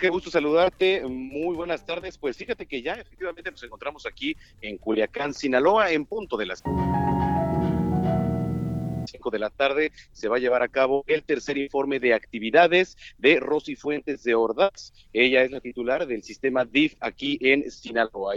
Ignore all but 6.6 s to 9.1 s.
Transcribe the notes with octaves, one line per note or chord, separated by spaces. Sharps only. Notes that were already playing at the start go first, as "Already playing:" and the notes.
E1 E2 C#3 F#3 A#5
A#5
G#5
E2 C#3 F#3 A#5
G#5
E5
E1 D#2 D#3 F#3
E1 D#2 D#3 F#3 F#5
E5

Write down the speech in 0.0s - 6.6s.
Qué gusto saludarte. Muy buenas tardes. Pues fíjate que ya efectivamente nos encontramos aquí en Culiacán, Sinaloa, en punto de las